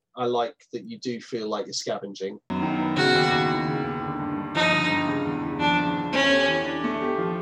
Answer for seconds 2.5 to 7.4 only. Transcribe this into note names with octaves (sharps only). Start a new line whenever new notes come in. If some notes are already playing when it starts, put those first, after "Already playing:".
Already playing: F#2 D#3 F#3 B3
D#3
B3
C#3 F#4
D#2
D#2
E3
C#3
D#2
D3
G2
G2
F3 D#4
D3
G2
C#3
E2
E2
F3 D4
C#3
E2
A3 C#4
G4
E3
D4
A3
G4
F3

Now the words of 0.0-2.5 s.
I like that you do feel like you're scavenging.